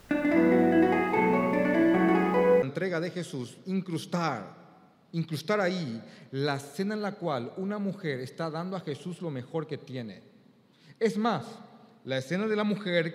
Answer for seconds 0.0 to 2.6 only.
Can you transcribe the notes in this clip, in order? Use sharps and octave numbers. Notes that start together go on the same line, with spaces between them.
D4
D4
G#2 F#3 B3 E4
F#4
E4
F#4
G#4
C#2 B2 F#3 A3 A4
C#5
D4
D4
E4
C#2 C#3 F#3 A3 F#4
F#4
G#4
B4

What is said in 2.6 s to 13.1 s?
entrega de Jesús incrustar, incrustar ahí la escena en la cual una mujer está dando a Jesús lo mejor que tiene? Es más, la escena de la mujer